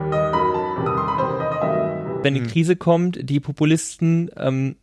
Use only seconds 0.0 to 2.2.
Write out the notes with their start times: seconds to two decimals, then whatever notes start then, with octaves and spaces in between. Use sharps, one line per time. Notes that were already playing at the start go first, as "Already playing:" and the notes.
Already playing: D#2 D#3 G3
0.12 D#5
0.33 F#2 D#3 F#3 B5
0.54 A5
0.76 E2 C3 D#3 G3
0.86 D#6
0.97 C6
1.08 B5
1.18 E2 C3 D#3 C5
1.40 D#5
1.52 D#5
1.62 G2 D#3 F#3 A3 E5
2.06 C3 E3 G3